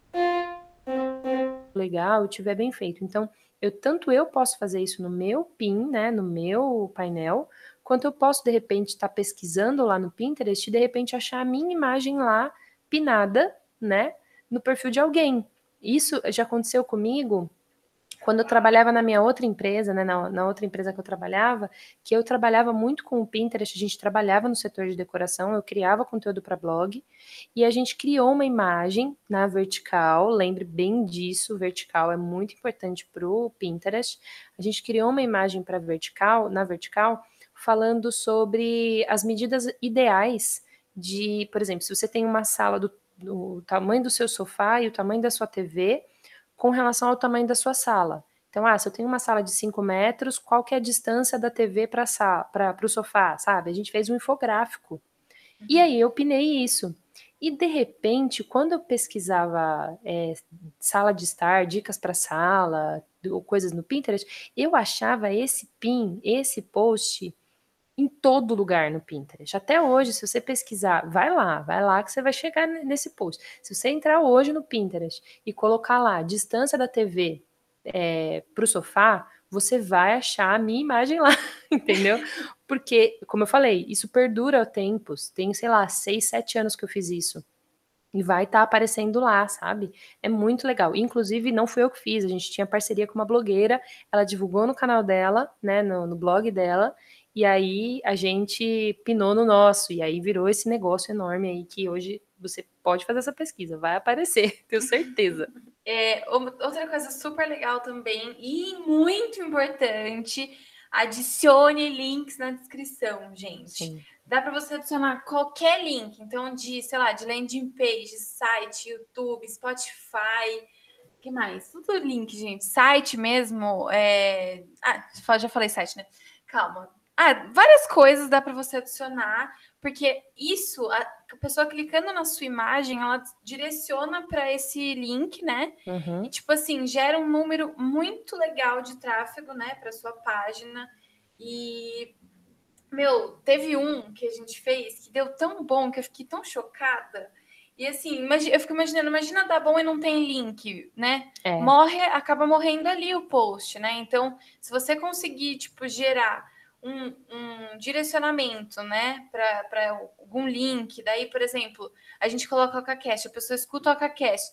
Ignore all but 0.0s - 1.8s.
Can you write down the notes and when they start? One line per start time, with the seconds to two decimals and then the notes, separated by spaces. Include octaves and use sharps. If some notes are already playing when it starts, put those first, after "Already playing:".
0.15 F4
0.87 C4
1.24 C4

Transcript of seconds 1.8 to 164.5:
legal, tiver bem feito, então eu tanto eu posso fazer isso no meu pin, né, no meu painel, quanto eu posso de repente estar tá pesquisando lá no Pinterest e de repente achar a minha imagem lá pinada, né, no perfil de alguém. Isso já aconteceu comigo quando eu trabalhava na minha outra empresa, né, na, na, outra empresa que eu trabalhava, que eu trabalhava muito com o Pinterest, a gente trabalhava no setor de decoração, eu criava conteúdo para blog, e a gente criou uma imagem na vertical, lembre bem disso, vertical é muito importante para o Pinterest. A gente criou uma imagem para vertical, na vertical, falando sobre as medidas ideais de, por exemplo, se você tem uma sala do, do tamanho do seu sofá e o tamanho da sua TV, com relação ao tamanho da sua sala. Então, ah, se eu tenho uma sala de 5 metros, qual que é a distância da TV para o sofá, sabe? A gente fez um infográfico. Uhum. E aí eu pinei isso. E de repente, quando eu pesquisava é, sala de estar, dicas para sala, ou coisas no Pinterest, eu achava esse pin, esse post em todo lugar no Pinterest. Até hoje, se você pesquisar, vai lá, vai lá que você vai chegar nesse post. Se você entrar hoje no Pinterest e colocar lá distância da TV é, para o sofá, você vai achar a minha imagem lá, entendeu? Porque, como eu falei, isso perdura tempos. Tem, sei lá, seis, sete anos que eu fiz isso. E vai estar tá aparecendo lá, sabe? É muito legal. Inclusive, não fui eu que fiz, a gente tinha parceria com uma blogueira, ela divulgou no canal dela, né, no, no blog dela, e aí a gente pinou no nosso, e aí virou esse negócio enorme aí que hoje você pode fazer essa pesquisa, vai aparecer, tenho certeza. É, outra coisa super legal também e muito importante, adicione links na descrição, gente. Sim. Dá para você adicionar qualquer link, então de, sei lá, de landing page, site, YouTube, Spotify, que mais? Tudo link, gente. Site mesmo. É... Ah, já falei site, né? Calma. Ah, várias coisas dá para você adicionar, porque isso, a, pessoa clicando na sua imagem, ela direciona para esse link, né? Uhum. E tipo assim, gera um número muito legal de tráfego, né, para sua página. E meu, teve um que a gente fez que deu tão bom que eu fiquei tão chocada. E assim, imagina, eu fico imaginando, imagina dar bom e não tem link, né? É. Morre, acaba morrendo ali o post, né? Então, se você conseguir, tipo, gerar um, um direcionamento, né, para algum link. Daí, por exemplo, a gente coloca o OcaCast, a pessoa escuta o OcaCast,